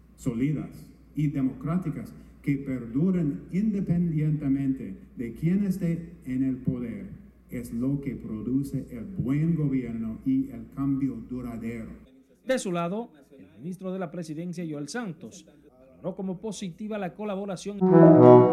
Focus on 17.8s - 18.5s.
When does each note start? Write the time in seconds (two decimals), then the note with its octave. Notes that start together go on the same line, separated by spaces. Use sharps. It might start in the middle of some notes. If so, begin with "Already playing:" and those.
Already playing: F#3
17.89 E3
18.03 D#4
18.17 B2